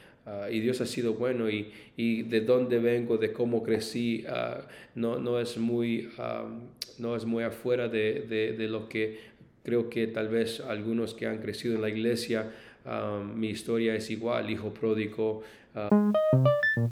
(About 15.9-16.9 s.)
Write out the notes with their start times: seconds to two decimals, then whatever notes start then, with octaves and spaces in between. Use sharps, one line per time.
15.92 G#3
16.15 D#5
16.33 C3
16.45 D5
16.63 A6
16.77 A#2